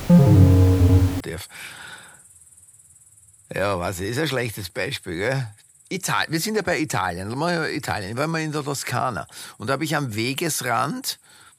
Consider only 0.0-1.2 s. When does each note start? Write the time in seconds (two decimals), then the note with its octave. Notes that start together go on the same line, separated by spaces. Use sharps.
0.09 F3
0.18 C#3
0.27 G#2
0.35 F#2
0.80 F2
0.89 F#2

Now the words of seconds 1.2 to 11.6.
darf. Ja, was ist ein schlechtes Beispiel, gell? Italien. Wir sind ja bei Italien. Italien. War mal in der Toskana. Und da habe ich am Wegesrand,